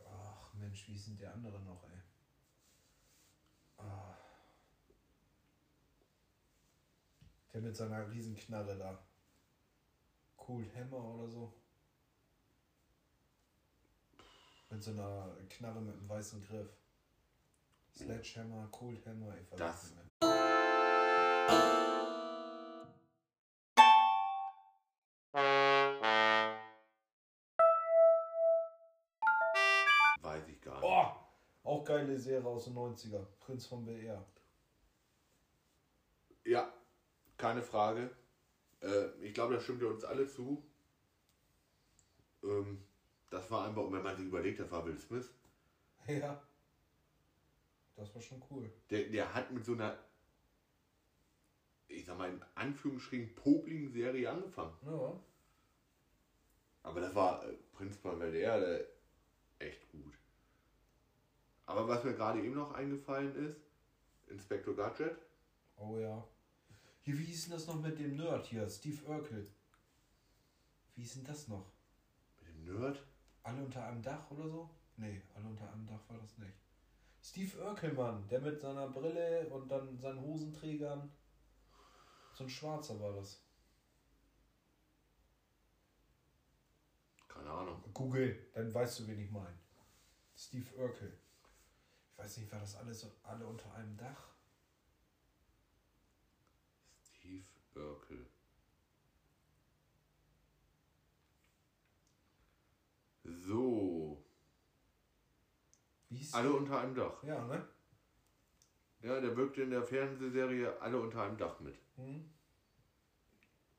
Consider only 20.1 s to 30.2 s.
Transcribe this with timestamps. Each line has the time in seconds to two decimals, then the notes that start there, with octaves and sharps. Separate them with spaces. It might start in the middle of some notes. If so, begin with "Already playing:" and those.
20.22 C4 E4 F4 A4
21.48 A#3 B3 E4
23.77 G5 A5 C#6
25.36 C#3
26.03 A2
27.59 E5
29.22 A5 F6
29.41 E5
29.55 G4
29.86 D6 G#6 F#7
30.00 A5 F#6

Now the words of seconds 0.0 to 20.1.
Ach Mensch, wie hieß denn der andere noch, ey? Ah. Der mit seiner Riesenknarre da. Cold Hammer oder so. Mit so einer Knarre mit einem weißen Griff. Sledgehammer, Cold Hammer, ich weiß Das nicht mehr.